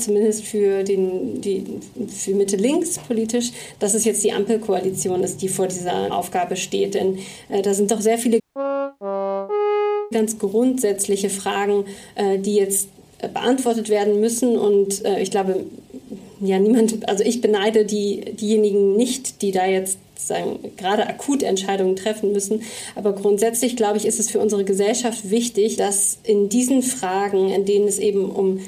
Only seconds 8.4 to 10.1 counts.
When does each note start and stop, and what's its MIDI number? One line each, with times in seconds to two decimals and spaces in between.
8.56 8.85 61
9.02 9.43 55
9.50 10.03 68